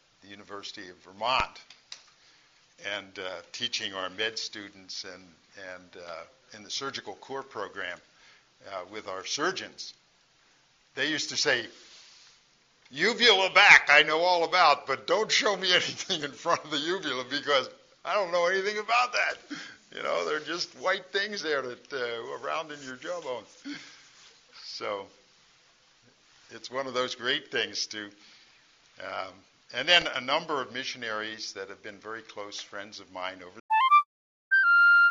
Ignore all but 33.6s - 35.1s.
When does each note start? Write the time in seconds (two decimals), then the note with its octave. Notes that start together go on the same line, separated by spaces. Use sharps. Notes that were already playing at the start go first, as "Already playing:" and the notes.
33.70 A5
33.80 C6
33.90 D6
34.52 G6
34.64 F6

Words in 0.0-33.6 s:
the University of Vermont and uh, teaching our med students and and uh, in the surgical core program uh, with our surgeons, they used to say, uvula back I know all about, but don't show me anything in front of the uvula because I don't know anything about that. You know, they're just white things there that uh, around in your jawbone. So it's one of those great things to. Um, and then a number of missionaries that have been very close friends of mine over